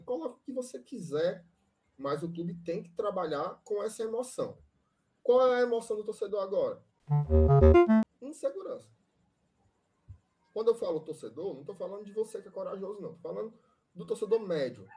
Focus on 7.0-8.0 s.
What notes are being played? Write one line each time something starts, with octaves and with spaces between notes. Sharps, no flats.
D3
D#2
C#3
D#2
F4
A3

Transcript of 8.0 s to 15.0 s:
Insegurança. Quando eu falo torcedor, não estou falando de você que é corajoso, não. Estou falando do torcedor médio.